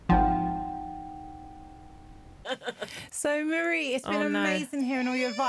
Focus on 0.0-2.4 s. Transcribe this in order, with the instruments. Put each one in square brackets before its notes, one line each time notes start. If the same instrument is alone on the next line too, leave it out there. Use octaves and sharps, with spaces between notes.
[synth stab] G#1 F3 [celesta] D#4 F#5 G5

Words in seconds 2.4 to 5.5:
So Marie, it's been Oh, no. amazing hearing all your advice.